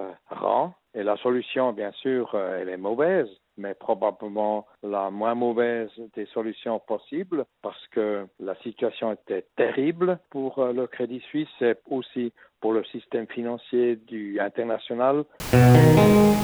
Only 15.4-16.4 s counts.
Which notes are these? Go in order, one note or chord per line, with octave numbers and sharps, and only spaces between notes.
B2
D#3
G#3